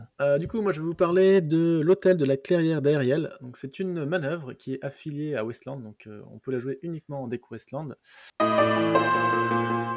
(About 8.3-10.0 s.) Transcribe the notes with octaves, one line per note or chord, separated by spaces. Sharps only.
A2 D#5
A2 D5
E3
A#2 C5
A#2
A#2
A#2
A#2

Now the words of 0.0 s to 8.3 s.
euh, Du coup, moi je vais vous parler de l'hôtel de la clairière d'Ariel. Donc c'est une manœuvre qui est affiliée à Westland, donc euh, on peut la jouer uniquement en deck Westland.